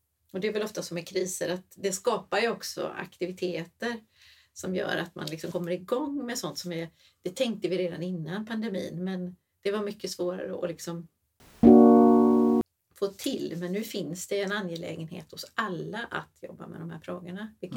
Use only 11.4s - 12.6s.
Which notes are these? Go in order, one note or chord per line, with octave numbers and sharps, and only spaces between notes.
A#3 D4 F#4